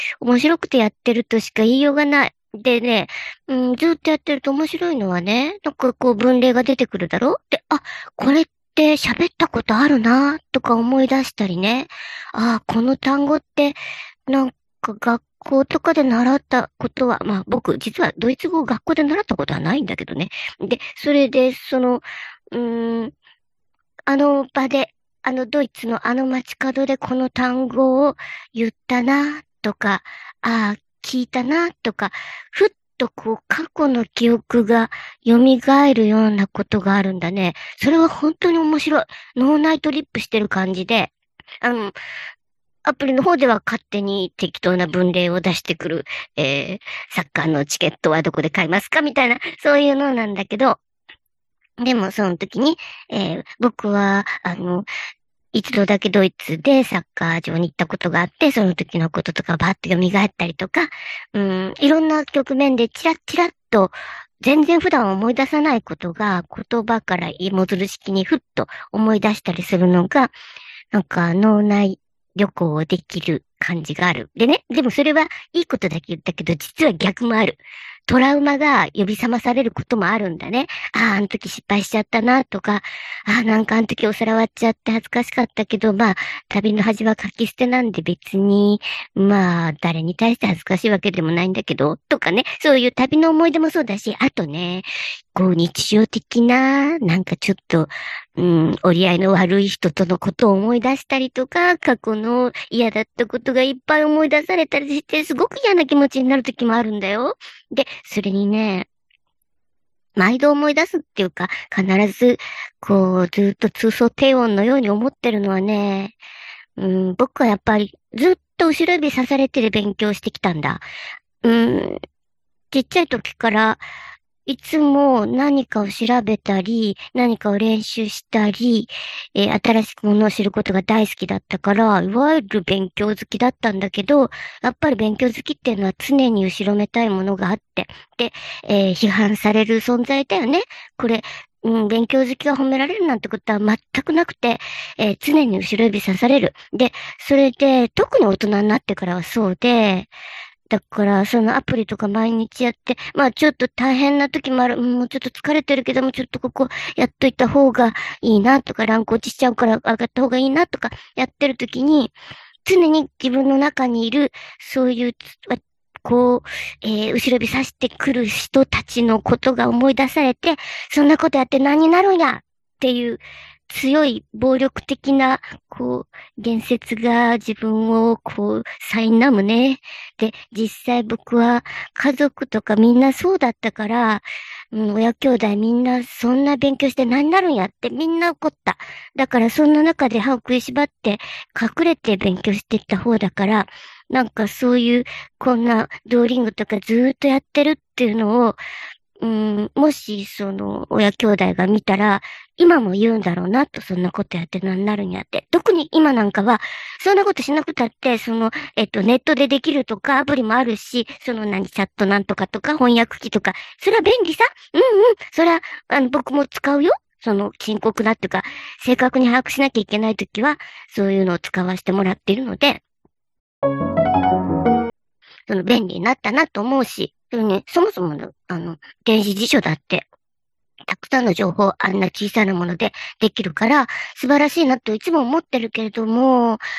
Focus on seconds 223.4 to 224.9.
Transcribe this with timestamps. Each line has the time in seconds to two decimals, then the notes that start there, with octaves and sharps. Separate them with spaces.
223.63 C#3 C#5
223.80 F#1
223.97 F#1 E5
224.05 F#5
224.14 F#2 G#5
224.23 F#5
224.31 F#3
224.48 E2
224.65 A#3 F#5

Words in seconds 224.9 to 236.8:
その、便利になったなと思うし、それね、そもそもの、あの、電子辞書だって、たくさんの情報あんな小さなものでできるから素晴らしいなといつも思ってるけれども、